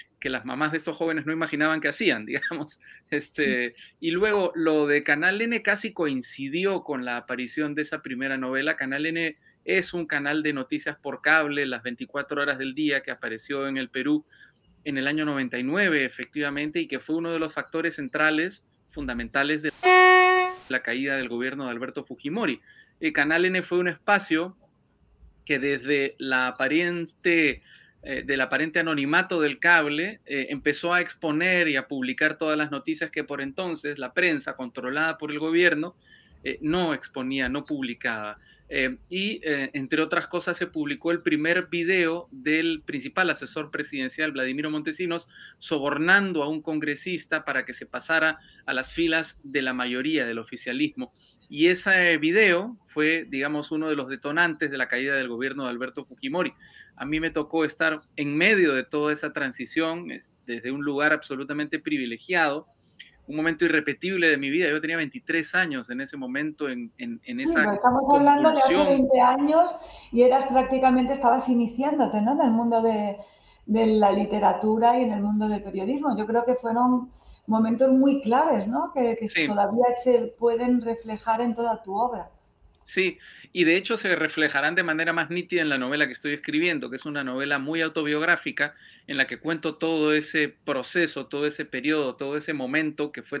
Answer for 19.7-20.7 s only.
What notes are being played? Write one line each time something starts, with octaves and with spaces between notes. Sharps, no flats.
F#4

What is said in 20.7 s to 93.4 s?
la caída del gobierno de Alberto Fujimori. El Canal N fue un espacio que desde la aparente eh, del aparente anonimato del cable, eh, empezó a exponer y a publicar todas las noticias que por entonces la prensa controlada por el gobierno eh, no exponía, no publicaba. y entre otras cosas se publicó el primer video del principal asesor presidencial, Vladimiro Montesinos, sobornando a un congresista para que se pasara a las filas de la mayoría del oficialismo. Y ese video fue, digamos, uno de los detonantes de la caída del gobierno de Alberto Fujimori. A mí me tocó estar en medio de toda esa transición, eh, desde un lugar absolutamente privilegiado, un momento irrepetible de mi vida. Yo tenía 23 años en ese momento, en, en, en esa. Estamos hablando de hace 20 años y eras prácticamente, estabas iniciándote ¿no? en el mundo de, de la literatura y en el mundo del periodismo. Yo creo que fueron momentos muy claves, ¿no? Que, todavía se pueden reflejar en toda tu obra. Sí, y de hecho se reflejarán de manera más nítida en la novela que estoy escribiendo, que es una novela muy autobiográfica en la que cuento todo ese proceso, todo ese periodo, todo ese momento que fue